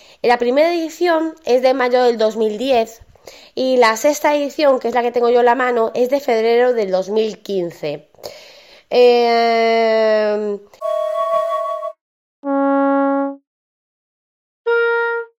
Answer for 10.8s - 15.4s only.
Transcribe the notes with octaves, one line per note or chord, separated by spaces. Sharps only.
D#5 E5 C#6
C#4
A#4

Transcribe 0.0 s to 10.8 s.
La primera edición es de mayo del 2010 y la sexta edición, que es la que tengo yo en la mano, es de febrero del 2015. Eh,